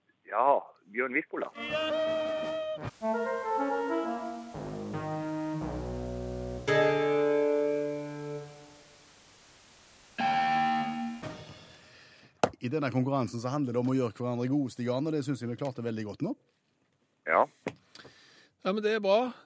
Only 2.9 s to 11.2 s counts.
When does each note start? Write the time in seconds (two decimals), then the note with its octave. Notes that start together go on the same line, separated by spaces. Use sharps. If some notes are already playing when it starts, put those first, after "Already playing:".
3.02 A3
3.14 A#4
3.26 C5
3.44 A4
3.58 C#4
3.70 A#4
3.89 E4
4.06 A#3
4.54 G#1
4.94 D#3
5.61 B1
6.68 D3 G#4 D#5
10.20 A#3 G5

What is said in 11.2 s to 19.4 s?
I denne konkurransen så handler det om å gjøre hverandre gode, Stig Arne, og det syns jeg vi klarte veldig godt nå. Ja. Ja, men Det er bra.